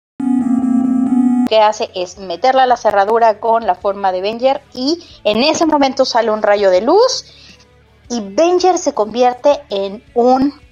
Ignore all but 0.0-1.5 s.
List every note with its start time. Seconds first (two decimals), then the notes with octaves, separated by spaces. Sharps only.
0.20 B3 C#4
0.41 A#3 C4
0.62 A#3 C4
0.85 A#3 C4
1.06 B3 C#4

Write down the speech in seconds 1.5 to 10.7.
que hace es meterla a la cerradura con la forma de Venger y en ese momento sale un rayo de luz y Venger se convierte en un